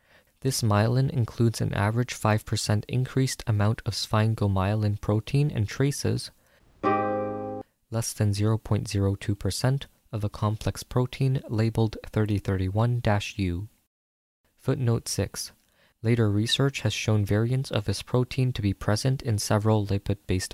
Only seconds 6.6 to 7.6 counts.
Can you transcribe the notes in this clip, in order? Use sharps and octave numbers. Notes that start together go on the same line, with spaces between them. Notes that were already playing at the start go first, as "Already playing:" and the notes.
G#2 C4 G4 D#5